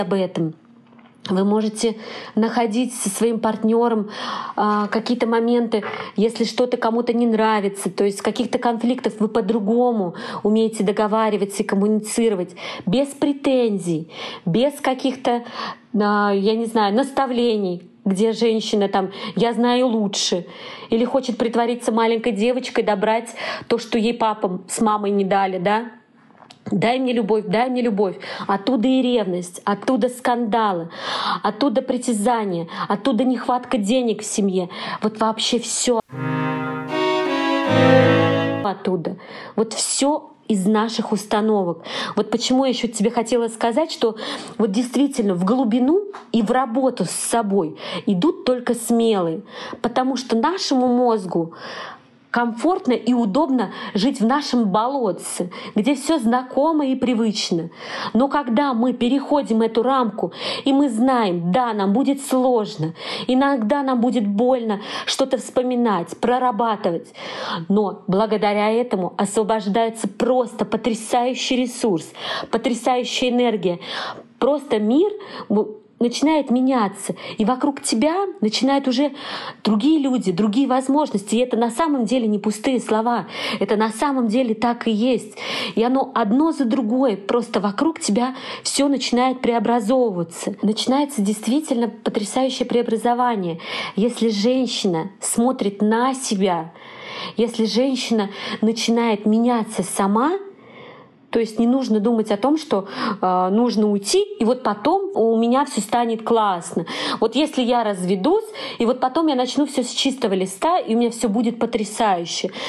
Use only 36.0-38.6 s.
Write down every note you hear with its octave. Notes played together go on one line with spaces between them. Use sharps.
C3 D#3
D#4 F#4
C#4 E4
A2 E3 C4 D#4
C#4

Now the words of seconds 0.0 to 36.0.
об этом. Вы можете находить со своим партнером а, какие-то моменты, если что-то кому-то не нравится, то есть каких-то конфликтов вы по-другому умеете договариваться и коммуницировать без претензий, без каких-то, а, я не знаю, наставлений где женщина там «я знаю лучше» или хочет притвориться маленькой девочкой, добрать то, что ей папа с мамой не дали, да? Дай мне любовь, дай мне любовь. Оттуда и ревность, оттуда скандалы, оттуда притязание, оттуда нехватка денег в семье. Вот вообще все